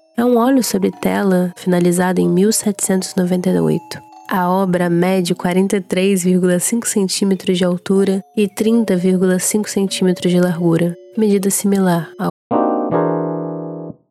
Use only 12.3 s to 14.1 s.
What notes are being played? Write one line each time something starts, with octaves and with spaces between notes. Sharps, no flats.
A#3 C4 D4 D#4 F#4 G4
E3 D4 F#4 G#4 A#4 C5